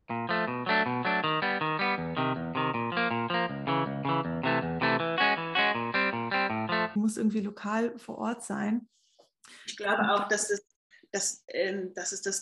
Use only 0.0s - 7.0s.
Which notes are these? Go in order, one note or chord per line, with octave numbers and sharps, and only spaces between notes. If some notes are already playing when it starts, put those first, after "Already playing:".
A#2
F3 A3
B2
F#3 A3 D4
B2
F#3 A3 D4
D#3
G3 B3
D#3
G3 B3
E2
C3 D#3
E2
C3 D#3
A#2
F3 A#3
A#2
F3 A#3
C#2
C#3 E3
C#2
C#3 E3
E2
C3 E3 A3
E2
C3 E3 A3
E3
G#3 C#4 F#4
E3
G#3 C#4 F#4
A#2
G3 C4
A#2
G3 C4
A2
F3 A3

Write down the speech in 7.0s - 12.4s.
muss irgendwie lokal vor Ort sein. Ich glaube auch, dass es, dass, ähm, dass es das